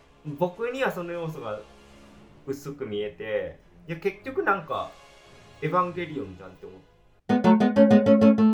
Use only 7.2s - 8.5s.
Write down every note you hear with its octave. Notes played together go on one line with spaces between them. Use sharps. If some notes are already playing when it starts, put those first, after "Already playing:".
G#3 B3
F#3 A3
G#3 B3
A3 C#4
G#3 B3
A3 C#4
A3 C#4
A3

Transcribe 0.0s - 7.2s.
僕にはその要素が薄く見えていや結局なんかエヴァンゲリオンじゃんって思っ